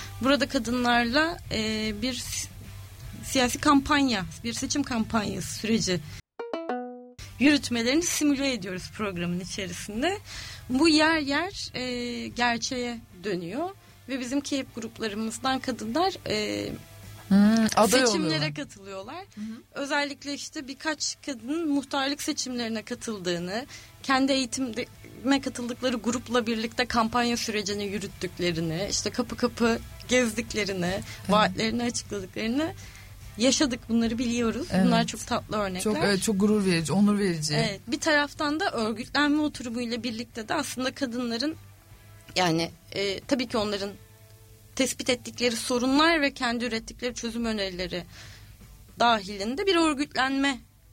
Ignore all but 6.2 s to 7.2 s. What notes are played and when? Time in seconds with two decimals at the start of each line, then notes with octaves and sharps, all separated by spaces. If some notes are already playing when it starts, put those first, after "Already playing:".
6.39 A#4
6.53 E4
6.69 B3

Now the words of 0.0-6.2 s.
Burada kadınlarla e, bir siyasi kampanya, bir seçim kampanyası süreci